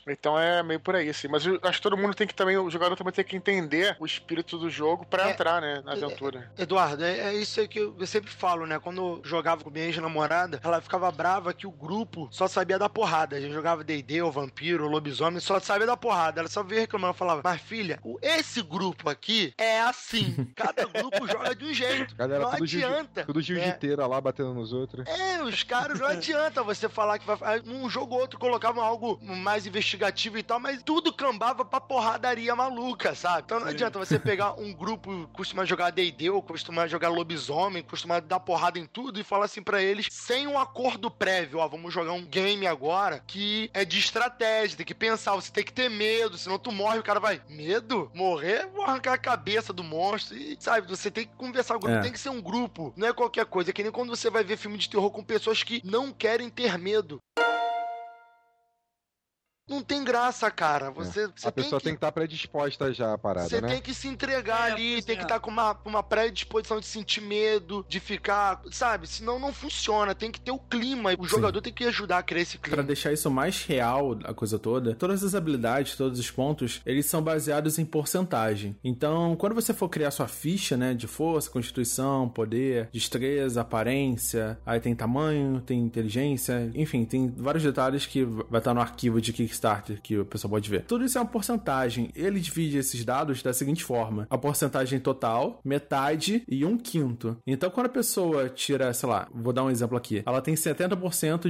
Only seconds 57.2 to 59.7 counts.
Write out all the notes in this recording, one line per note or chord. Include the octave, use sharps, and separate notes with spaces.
A#4 F5